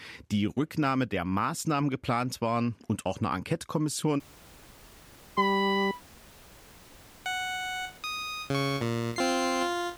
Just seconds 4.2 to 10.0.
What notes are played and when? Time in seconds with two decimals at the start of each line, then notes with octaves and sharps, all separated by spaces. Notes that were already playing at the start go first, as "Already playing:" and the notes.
5.38 G3 B5
7.26 F#5
8.04 D#6
8.50 C#3 C#6
8.81 A#2
9.16 C4 F4 C7
9.62 F4